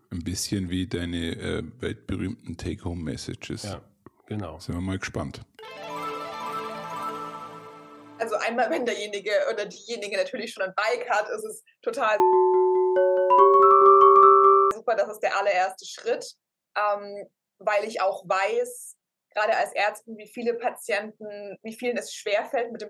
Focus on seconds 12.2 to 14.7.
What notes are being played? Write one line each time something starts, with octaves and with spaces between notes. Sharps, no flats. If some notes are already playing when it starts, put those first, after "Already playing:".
Already playing: F#4 A5
F#4
F#4
F#4
C#5
C#5
B5
G4 C#6
C#6
G4 E6
D6
G4 D6
G4 C#6
D6
G4 E6
G4 D6